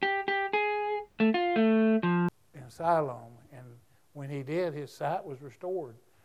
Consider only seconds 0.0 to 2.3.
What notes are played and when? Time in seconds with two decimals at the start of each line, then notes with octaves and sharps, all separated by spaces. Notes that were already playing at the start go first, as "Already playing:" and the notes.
0.03 G4
0.28 G4
0.53 G#4
1.20 A3
1.34 F4
1.56 A3
2.03 F3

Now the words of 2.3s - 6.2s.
in Siloam. And when he did, his sight was restored.